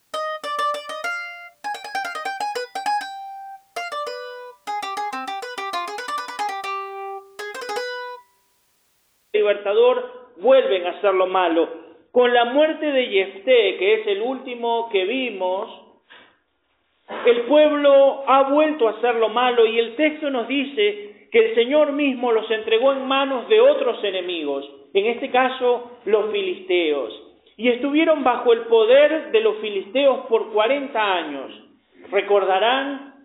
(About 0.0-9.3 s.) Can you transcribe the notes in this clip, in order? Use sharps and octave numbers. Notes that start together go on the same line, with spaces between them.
D#5
D5
D5
D5
D#5
F5
G#5
G5
G#5
G5
F5
D#5
G5
G#5
B4
G5
G#5
G5
F5
D5
B4
G#4
G4
G#4
C4
G4
B4
G4
F4
G#4
B4
D5
B4
B4
G#4
G4
G4
G#4
C5
B4
G#4
B4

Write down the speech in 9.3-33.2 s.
libertador, vuelven a hacer lo malo. Con la muerte de Jefté, que es el último que vimos, el pueblo ha vuelto a hacer lo malo y el texto nos dice que el Señor mismo los entregó en manos de otros enemigos, en este caso los filisteos, y estuvieron bajo el poder de los filisteos por 40 años. Recordarán